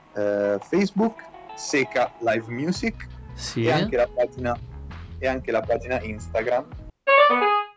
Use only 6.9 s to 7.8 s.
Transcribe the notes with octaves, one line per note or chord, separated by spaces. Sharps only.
C#5
D5
B3
G#4